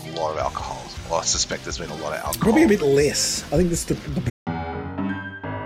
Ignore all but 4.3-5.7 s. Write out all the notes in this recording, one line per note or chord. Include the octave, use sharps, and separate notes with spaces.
E2
F#1
G2
G6
G#1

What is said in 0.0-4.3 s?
lot of alcohol. I suspect there's been a lot of alcohol. Probably a bit less. I think that's the,